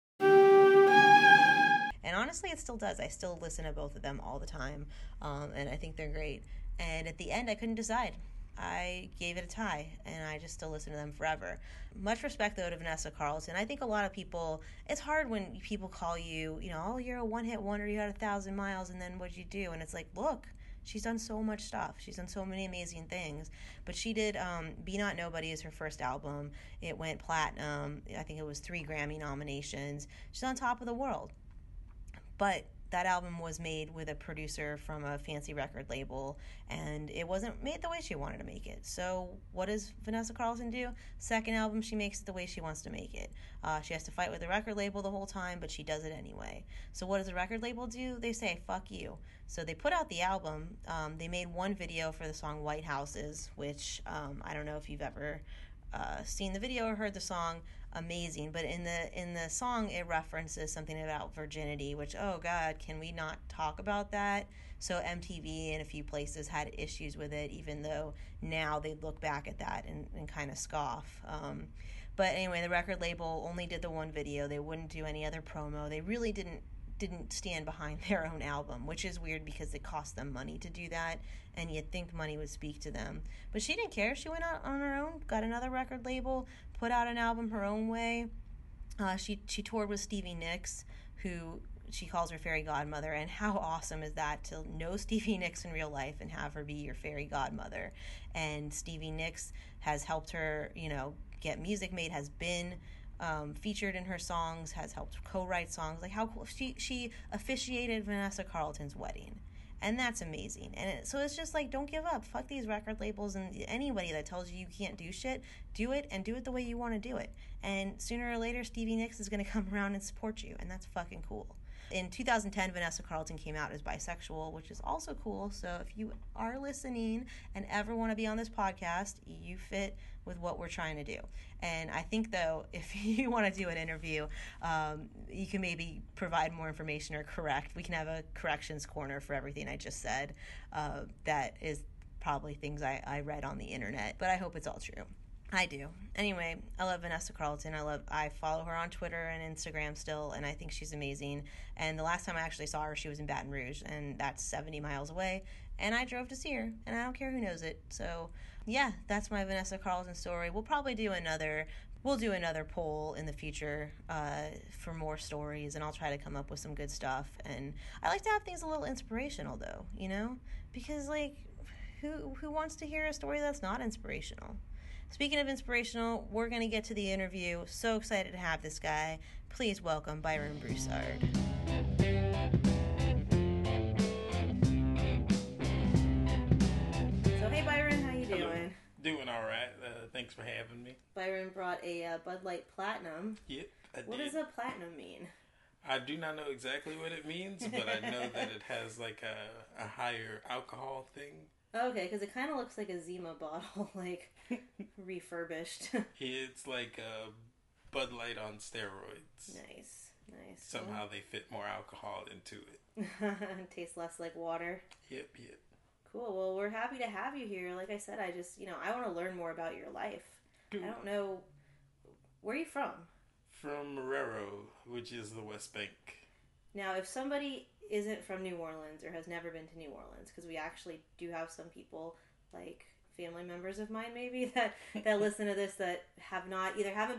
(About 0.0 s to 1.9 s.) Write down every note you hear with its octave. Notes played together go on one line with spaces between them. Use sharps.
G4
G#5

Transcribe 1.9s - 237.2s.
And honestly, it still does. I still listen to both of them all the time. Um, and I think they're great. And at the end, I couldn't decide. I gave it a tie and I just still listen to them forever. Much respect though to Vanessa Carlton. I think a lot of people, it's hard when people call you, you know, oh, you're a one hit wonder, you had a thousand miles, and then what'd you do? And it's like, look, she's done so much stuff. She's done so many amazing things. But she did um, Be Not Nobody is her first album. It went platinum. I think it was three Grammy nominations. She's on top of the world. But that album was made with a producer from a fancy record label and it wasn't made the way she wanted to make it. So what does vanessa carlton do? Second album she makes it the way she wants to make it. Uh, she has to fight with the record label the whole time but she does it anyway. So what does the record label do? They say fuck you. So they put out the album. Um, they made one video for the song white houses which um, i don't know if you've ever uh, seen the video or heard the song, amazing. But in the in the song, it references something about virginity, which oh god, can we not talk about that? So MTV and a few places had issues with it, even though now they look back at that and, and kind of scoff. Um, but anyway, the record label only did the one video. They wouldn't do any other promo. They really didn't didn't stand behind their own album, which is weird because it cost them money to do that, and you'd think money would speak to them. But she didn't care. She went out on her own, got another record label, put out an album her own way. Uh, she she toured with Stevie Nicks, who she calls her fairy godmother, and how awesome is that to know Stevie Nicks in real life and have her be your fairy godmother? And Stevie Nicks has helped her, you know, get music made, has been um, featured in her songs, has helped co-write songs. Like how cool she she officiated Vanessa Carlton's wedding, and that's amazing. And it, so it's just like don't give up. Fuck these record labels and anybody that tells you you can't do shit. Do it and do it the way you want to do it. And sooner or later, Stevie Nicks is to come around and support you, and that's fucking cool. In 2010, Vanessa Carlton came out as bisexual, which is also cool. So if you are listening and ever want to be on this podcast, you fit with what we're trying to do. And I think, though, if you want to do an interview, um, you can maybe provide more information or correct. We can have a corrections corner for everything I just said. Uh, that is probably things I, I read on the internet, but I hope it's all true. I do. Anyway, I love Vanessa Carlton. I love I follow her on Twitter and Instagram still and I think she's amazing. And the last time I actually saw her she was in Baton Rouge and that's 70 miles away and I drove to see her and I don't care who knows it. So, yeah, that's my Vanessa Carlton story. We'll probably do another we'll do another poll in the future uh, for more stories and I'll try to come up with some good stuff and I like to have things a little inspirational though, you know? Because like who who wants to hear a story that's not inspirational? Speaking of inspirational, we're going to get to the interview. So excited to have this guy. Please welcome Byron Broussard. So hey Byron, how you doing? Doing all right. Uh, thanks for having me. Byron brought a uh, Bud Light Platinum. Yep, I What did. does a platinum mean? I do not know exactly what it means, but I know that it has like a, a higher alcohol thing. Okay, because it kind of looks like a Zima bottle, like refurbished. It's like a Bud Light on steroids. nice, nice. Somehow they fit more alcohol into it. Well, tastes less like water. Yep, yep. Cool. Well, we're happy to have you here. Like I said, I just, you know, I want to learn more about your life. I don't know. Where are you from? From Marrero, which is the West Bank. Now, if somebody isn't from New Orleans or has never been to New Orleans, because we actually do have some people, like family members of mine maybe, that, that listen to this that have not, either haven't